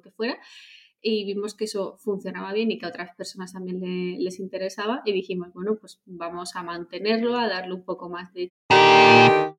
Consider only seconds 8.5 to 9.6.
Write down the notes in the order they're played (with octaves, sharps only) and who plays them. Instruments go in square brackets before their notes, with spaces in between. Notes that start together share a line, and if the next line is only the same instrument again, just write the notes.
[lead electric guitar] A#2 [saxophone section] D3 D#3 G4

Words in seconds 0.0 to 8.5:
que fuera y vimos que eso funcionaba bien y que a otras personas también les interesaba y dijimos, bueno, pues vamos a mantenerlo, a darle un poco más de